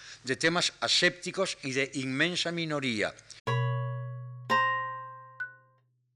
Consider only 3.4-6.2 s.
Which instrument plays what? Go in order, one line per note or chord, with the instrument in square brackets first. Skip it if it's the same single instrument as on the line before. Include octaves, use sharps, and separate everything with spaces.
[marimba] B2 [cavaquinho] C#5 B5
[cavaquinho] C5 A#5
[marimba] F#6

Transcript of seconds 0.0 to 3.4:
de temas asépticos y de inmensa minoría,